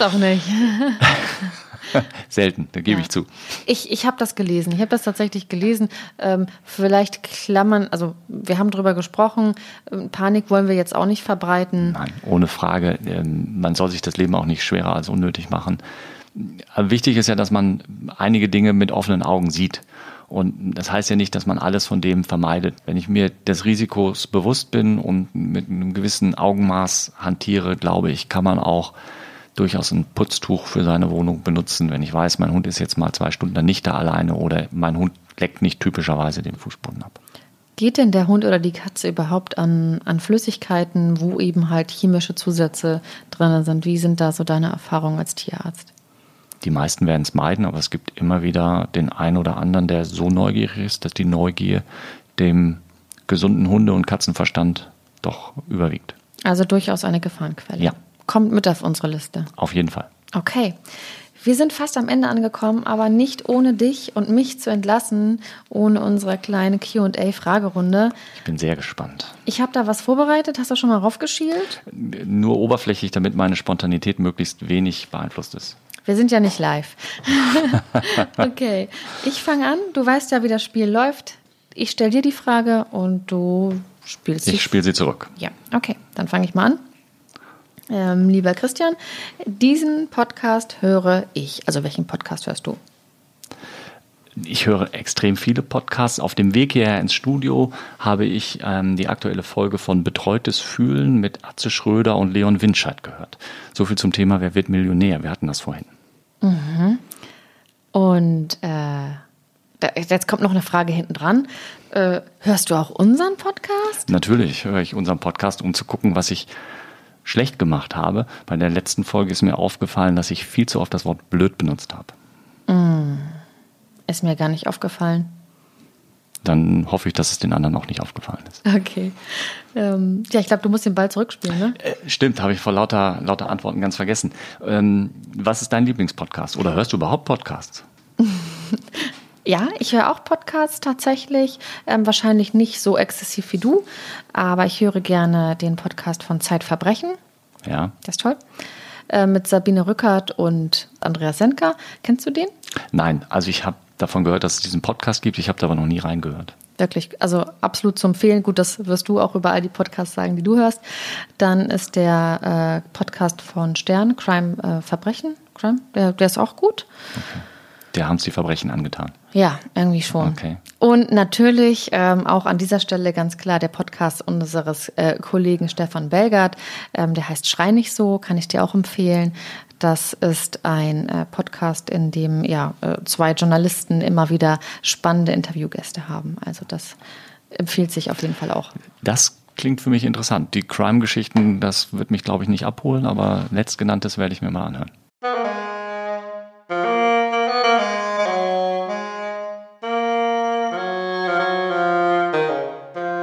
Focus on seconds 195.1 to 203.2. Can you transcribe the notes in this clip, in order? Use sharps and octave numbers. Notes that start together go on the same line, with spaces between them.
B3
A#3
G#3
F3
A#3
A#3
B3
A#3
G#3
G#3
F#3
G#3
A#3
F3
F#3
F3
F#3
F3
D#3
C#3
F3